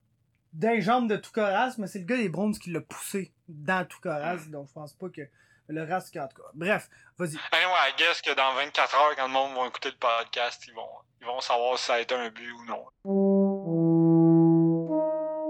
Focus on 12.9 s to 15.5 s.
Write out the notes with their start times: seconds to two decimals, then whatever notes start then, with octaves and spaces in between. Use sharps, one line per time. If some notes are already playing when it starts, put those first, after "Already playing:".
13.06 G3
13.65 E3
14.89 D#4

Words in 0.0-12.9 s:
des jambes de Toucaras, mais c'est le gars des Browns qui l'a poussé dans Toucaras, donc je pense pas que le reste, en tout cas. Bref, vas-y. Anyway, I guess que dans 24 heures, quand le monde va écouter le podcast, ils vont, ils vont savoir si ça a été un but ou non.